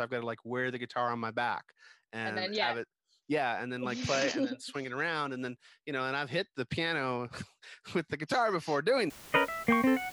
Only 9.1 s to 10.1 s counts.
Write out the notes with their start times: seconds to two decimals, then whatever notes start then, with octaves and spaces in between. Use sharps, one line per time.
9.34 C#4 A#4 B4 D#5
9.48 E5
9.68 A#3 G5 C#6
9.84 C4 A4
9.97 F#5